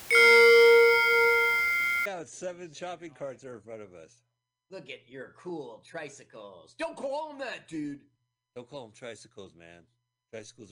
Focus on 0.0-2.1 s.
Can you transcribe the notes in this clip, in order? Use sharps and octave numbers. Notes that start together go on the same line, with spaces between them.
A#4 F6 C7 C#7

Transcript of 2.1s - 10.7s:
out! Seven shopping carts are in front of us. Look at your cool tricycles. Don't call them that, dude. Don't call them tricycles, man. Tricycles